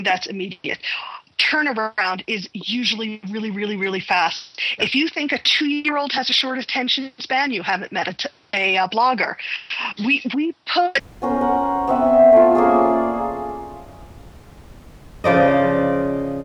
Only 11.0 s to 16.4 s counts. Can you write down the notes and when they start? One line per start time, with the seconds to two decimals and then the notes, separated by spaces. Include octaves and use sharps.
11.22 B3 C#4 A#4 C5
11.41 A#4 F#5
11.87 B3 C4 E5
12.32 A3 F4
12.55 A#3 C#4 G#4
12.85 D5
15.24 C#3 F3 D5 D#5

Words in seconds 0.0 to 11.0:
that's immediate turnaround is usually really, really, really fast. If you think a two year old has a short attention span, you haven't met a, t- a, a blogger. We, we put